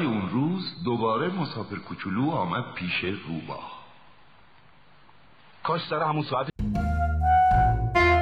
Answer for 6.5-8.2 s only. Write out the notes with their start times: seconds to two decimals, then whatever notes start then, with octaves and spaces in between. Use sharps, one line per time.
6.59 G#2
6.75 D#2 F5
7.22 F#5
7.51 A1 A#2
7.95 E2 F4 E5